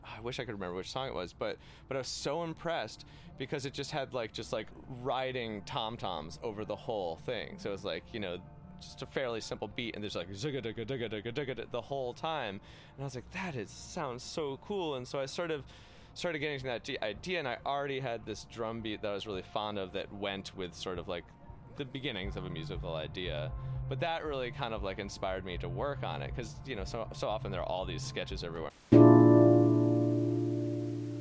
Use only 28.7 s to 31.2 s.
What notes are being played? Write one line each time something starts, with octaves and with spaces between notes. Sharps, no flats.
A#2 D4 E4 F4 G#4 D5